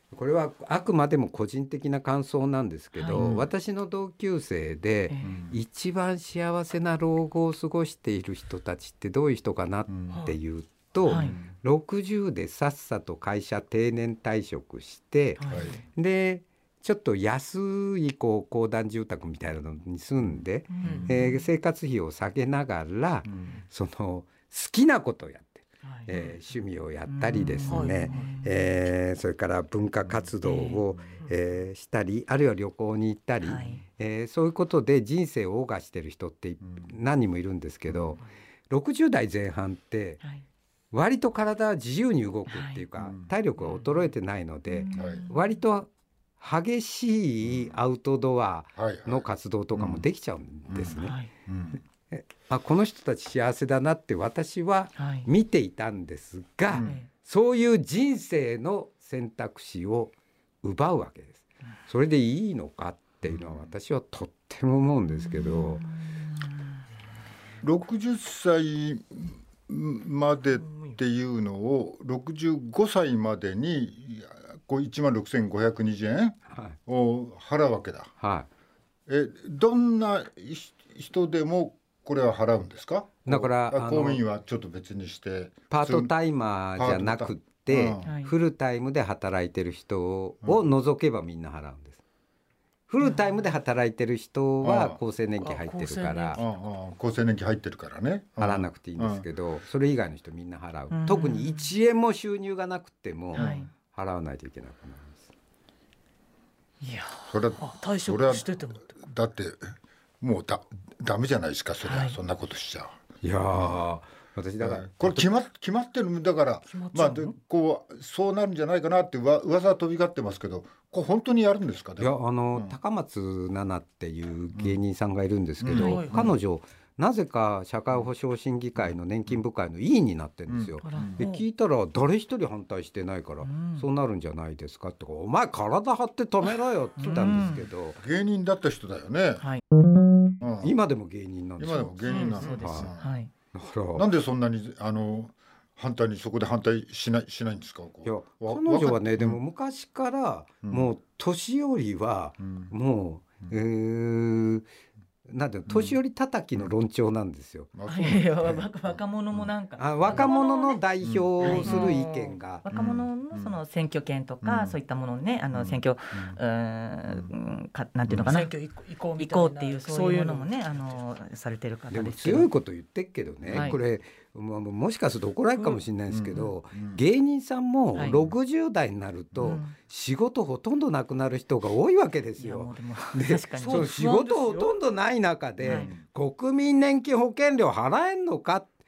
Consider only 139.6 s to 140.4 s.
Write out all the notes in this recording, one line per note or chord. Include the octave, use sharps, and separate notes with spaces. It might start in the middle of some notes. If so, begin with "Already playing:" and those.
D#3
F3
F#3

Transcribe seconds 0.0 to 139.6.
これはあくまでも個人的な感想なんですけど、私の同級生で一番幸せな老後を過ごしている人たちってどういう人かなっていうと、はい。60でさっさと会社定年退職して、は い。でちょっと安いこう公団住宅みたいなのに住んで、えー生活費を下げながら、その好きなことをやってる。はい。えー趣味をやったりですね、うん。はいえーそれから文化活動を、えーしたりあるいは旅行に行ったり、はい。えーそういうことで人生を謳歌してる人って何人もいるんですけど、60代前半ってはい。割と体は自由に動くっていうか、はい。うん体力が衰えてないので、はい。割と激しいアウトドアはいの活動とかもできちゃうんですね。あこの人たち幸せだなって私ははい。見ていたんですが、うんそういう人生の選択肢を奪うわけです。それでいいのかっていうのは私はとっても思うんですけど、60歳 までっ ていうのを65歳までに こう1万6520円？はい。を払うわけだ。はえどんなひ人でもこれは払うんですか？だから公務員はちょっと別にしてい、パートタイマーじゃなくって、パートタイフルタイムで働いてる人を除けばみんな払うんです。フルタイムで働いてる人は厚生年金入ってるから厚生年金入ってるからね。払わなくていいんですけど、それ以外の人みんな払う、うん。特に1円も収入がなくてもはい払わないといけなくなります。いやそれはあ退職しててもだってもうだダメじゃないですかそれは、はい。そんなことしちゃ。う。いやー私だから、これ決ま決まってるんだから決まあでこうそうなるんじゃないかなってうわ噂は飛び交ってますけどこれ本当にやるんですかいやあの、うん。高松菜奈っていう芸人さんがいるんですけど、うん。はいはい。彼女なぜか社会保障審議会の年金部会の委員になってるんですよ。で聞いたら誰一人反対してないから、ん。そうなるんじゃないですかとか「お前体張って止めろよ」って言ったんですけど、芸人だった人だよね、はい。